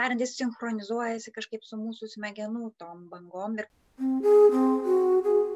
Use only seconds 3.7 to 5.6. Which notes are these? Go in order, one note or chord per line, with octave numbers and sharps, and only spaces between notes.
C4
G#4
C4
F#4
G#4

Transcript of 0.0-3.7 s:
tariant, jis sinchronizuojasi kažkaip su mūsų smegenų tom bangom ir